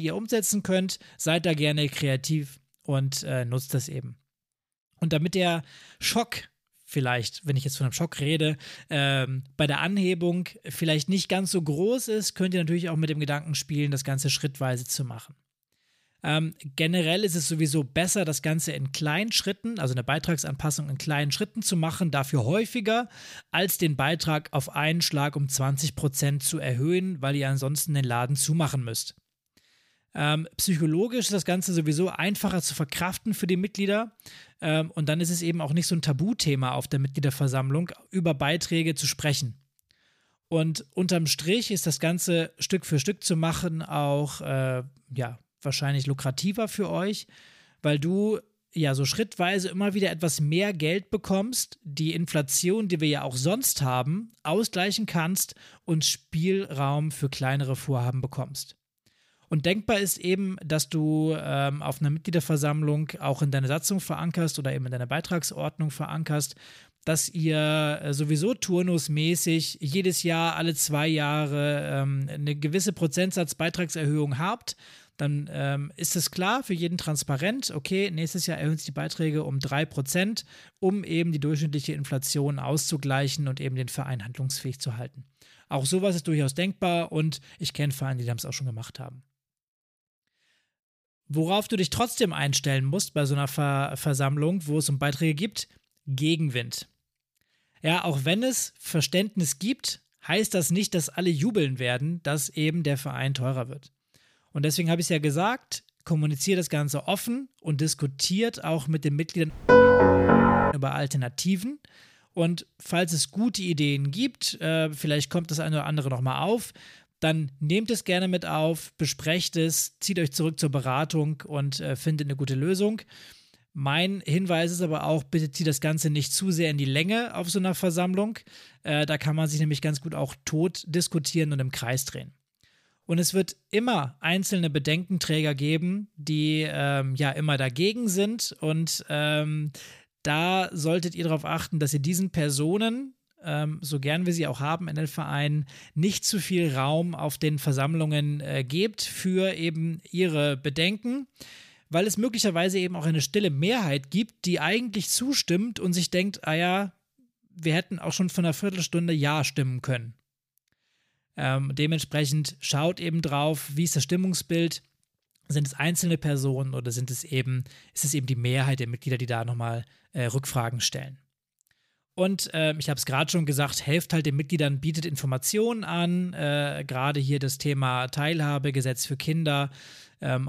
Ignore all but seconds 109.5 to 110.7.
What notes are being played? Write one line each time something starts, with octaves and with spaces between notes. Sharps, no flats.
F#1 B4
F#2
F#1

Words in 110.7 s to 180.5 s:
über Alternativen. Und falls es gute Ideen gibt, äh, vielleicht kommt das eine oder andere nochmal auf, dann nehmt es gerne mit auf, besprecht es, zieht euch zurück zur Beratung und äh, findet eine gute Lösung. Mein Hinweis ist aber auch, bitte zieht das Ganze nicht zu sehr in die Länge auf so einer Versammlung. Äh, da kann man sich nämlich ganz gut auch tot diskutieren und im Kreis drehen. Und es wird immer einzelne Bedenkenträger geben, die ähm, ja immer dagegen sind. Und ähm, da solltet ihr darauf achten, dass ihr diesen Personen, ähm, so gern wir sie auch haben in den Vereinen, nicht zu viel Raum auf den Versammlungen äh, gebt für eben ihre Bedenken weil es möglicherweise eben auch eine stille Mehrheit gibt, die eigentlich zustimmt und sich denkt, ah ja, wir hätten auch schon von einer Viertelstunde Ja stimmen können. Ähm, dementsprechend schaut eben drauf, wie ist das Stimmungsbild. Sind es einzelne Personen oder sind es eben, ist es eben die Mehrheit der Mitglieder, die da nochmal äh, Rückfragen stellen? Und äh, ich habe es gerade schon gesagt, helft halt den Mitgliedern, bietet Informationen an, äh, gerade hier das Thema Teilhabe, Gesetz für Kinder. Ähm,